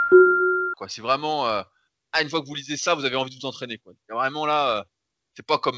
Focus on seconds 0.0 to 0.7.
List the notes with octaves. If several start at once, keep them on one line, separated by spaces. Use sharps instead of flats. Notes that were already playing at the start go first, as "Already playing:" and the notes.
Already playing: F6
F#4